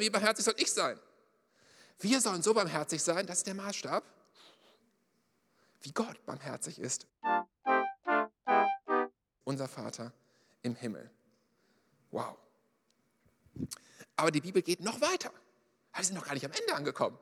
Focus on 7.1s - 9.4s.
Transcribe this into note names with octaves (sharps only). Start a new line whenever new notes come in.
G3 A#3 D4 F4 A5
A3 C4 D#4 G4 G5
A3 D4 F4
G#3 B3 E4 G4 G5
B3 D#4 G4